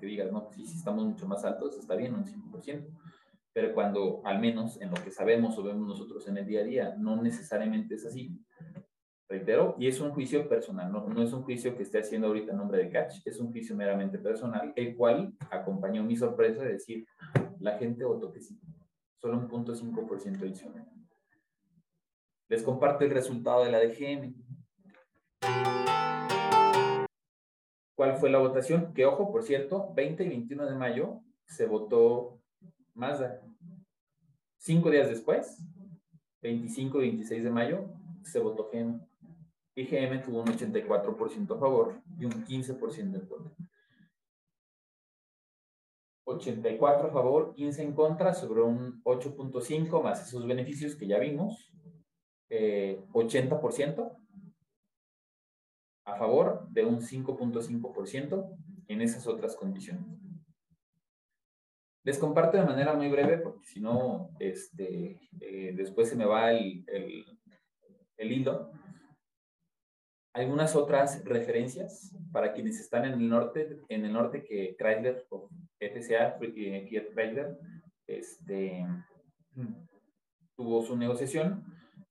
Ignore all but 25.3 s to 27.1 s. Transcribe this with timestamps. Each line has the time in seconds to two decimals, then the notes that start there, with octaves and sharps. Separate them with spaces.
25.42 B2 G#3 B3 G4
25.65 G4
25.86 D#3 G#3 B3 A4
26.29 D#3 G3 A#3 A#4
26.52 A4
26.73 C3 D#3 G#3 A#4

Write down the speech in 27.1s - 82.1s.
¿Cuál fue la votación? Que ojo, por cierto, 20 y 21 de mayo se votó Mazda. Cinco días después, 25 y 26 de mayo, se votó GM. Y GM tuvo un 84% a favor y un 15% en contra. 84 a favor, 15 en contra, sobre un 8.5 más esos beneficios que ya vimos, 80% eh, a favor de un 5.5% en esas otras condiciones. Les comparto de manera muy breve porque si no, este, eh, después se me va el, el, hilo. Algunas otras referencias para quienes están en el norte, en el norte que Chrysler o FCA, Chrysler, este, tuvo su negociación,